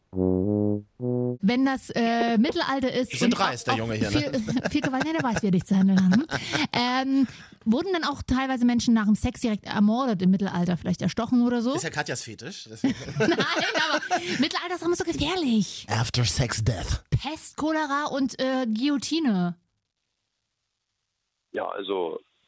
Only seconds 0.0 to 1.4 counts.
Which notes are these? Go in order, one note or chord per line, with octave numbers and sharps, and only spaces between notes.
F#2
G#2
B2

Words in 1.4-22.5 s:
Wenn das äh, Mittelalter ist. Sind dreist, der Junge hier, Viel, ne? viel Gewalt, nee, der weiß, wie er dich zu handeln hat. hm? Ähm, wurden dann auch teilweise Menschen nach dem Sex direkt ermordet im Mittelalter? Vielleicht erstochen oder so? Ist ja Katjas Fetisch. Nein, aber Mittelalter ist immer so gefährlich. After Sex Death. Pest, Cholera und äh, Guillotine. Ja, also,